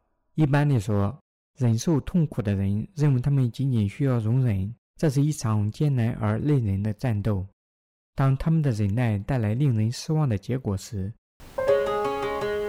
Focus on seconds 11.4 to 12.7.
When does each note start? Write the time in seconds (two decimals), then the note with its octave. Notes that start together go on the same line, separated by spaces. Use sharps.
11.58 C5
11.67 G#3 C#5
11.86 G#4
12.04 C#4
12.23 G#3
12.41 G#3